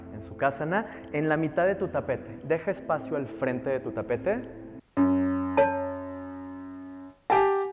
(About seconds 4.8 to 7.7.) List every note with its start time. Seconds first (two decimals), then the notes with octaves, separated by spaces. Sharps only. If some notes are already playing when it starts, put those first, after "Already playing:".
4.97 F#2
5.57 C#5 A5
7.30 G4 F#5 G#5 A5